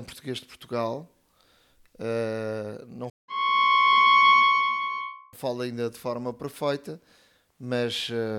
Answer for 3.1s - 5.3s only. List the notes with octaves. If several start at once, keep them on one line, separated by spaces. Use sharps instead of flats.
C6 C#6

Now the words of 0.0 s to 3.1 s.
português de Portugal, não